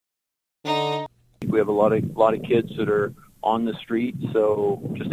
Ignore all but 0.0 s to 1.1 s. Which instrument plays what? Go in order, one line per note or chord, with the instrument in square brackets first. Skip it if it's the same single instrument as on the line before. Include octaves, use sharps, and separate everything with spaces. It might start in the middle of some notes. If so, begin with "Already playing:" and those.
[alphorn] D3 [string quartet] D#4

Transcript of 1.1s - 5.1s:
We have a lot of lot of kids that are on the street, so just